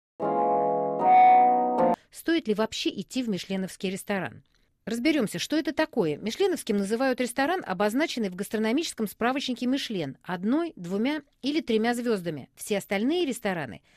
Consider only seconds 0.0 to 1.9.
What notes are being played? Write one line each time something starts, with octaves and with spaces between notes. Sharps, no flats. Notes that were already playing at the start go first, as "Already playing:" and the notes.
E3 G#3 C#4 F4
F#3 B3 D#4
F3 A#3 D4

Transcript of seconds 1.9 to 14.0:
Стоит ли вообще идти в мишленовский ресторан? Разберемся, что это такое. Мишленовским называют ресторан, обозначенный в гастрономическом справочнике Мишлен одной, двумя или тремя звездами. Все остальные рестораны,